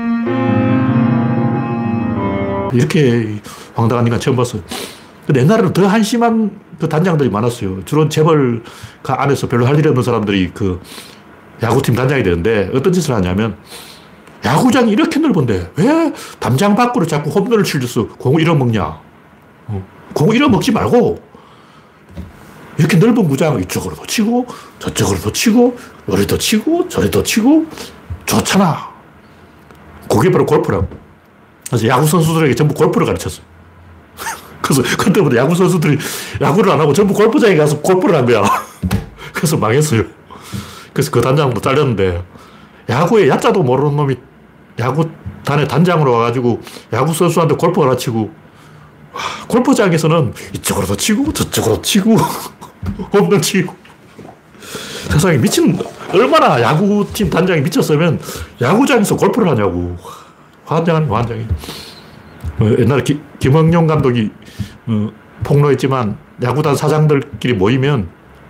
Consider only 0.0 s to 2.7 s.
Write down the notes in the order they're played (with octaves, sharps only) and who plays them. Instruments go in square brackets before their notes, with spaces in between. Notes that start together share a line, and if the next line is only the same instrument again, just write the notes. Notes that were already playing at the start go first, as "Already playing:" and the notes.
Already playing: [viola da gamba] A#3
[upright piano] A#2 [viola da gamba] C4
[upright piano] G#2
C3
[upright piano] C#3 [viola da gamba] A#3
[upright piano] E3
C#3
A#2
[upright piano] A#2 [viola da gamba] A#3
[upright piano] A#2
G#2
F2
[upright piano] G2 [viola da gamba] G3